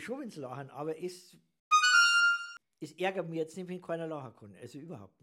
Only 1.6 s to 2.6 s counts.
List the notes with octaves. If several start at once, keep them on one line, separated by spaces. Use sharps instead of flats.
D#6
F#6
F6